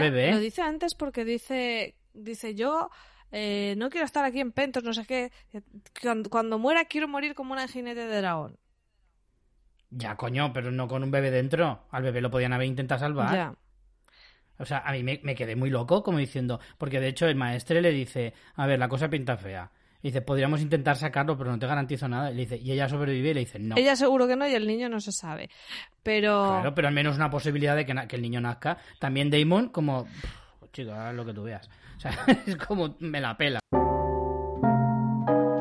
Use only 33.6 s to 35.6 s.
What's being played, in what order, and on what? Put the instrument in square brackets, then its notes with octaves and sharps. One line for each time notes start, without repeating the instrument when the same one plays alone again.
[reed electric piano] D2 C4 F#4 G4 D5 A5
C3 A3 F5 A#5
D4 B4 D#5 G#5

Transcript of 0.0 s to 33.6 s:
bebé. Lo dice antes porque dice, dice yo eh, no quiero estar aquí en Pentos, no sé qué. Cuando, cuando muera quiero morir como una jinete de dragón. Ya, coño, pero no con un bebé dentro. Al bebé lo podían haber intentado salvar. Ya. O sea, a mí me, me quedé muy loco como diciendo, porque de hecho el maestre le dice, a ver, la cosa pinta fea. Y dice, podríamos intentar sacarlo, pero no te garantizo nada. Y le dice, y ella sobrevive y le dice, no. Ella seguro que no y el niño no se sabe. Pero Claro, pero al menos una posibilidad de que, el niño nazca. También Damon, como, "Pff, chico, haz lo que tú veas. O sea, es como, me la pela.